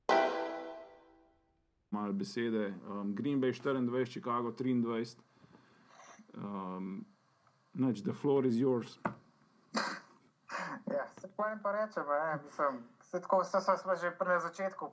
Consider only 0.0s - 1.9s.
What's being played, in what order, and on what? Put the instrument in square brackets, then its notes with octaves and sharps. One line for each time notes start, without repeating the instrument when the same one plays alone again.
[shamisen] E4 G4 B4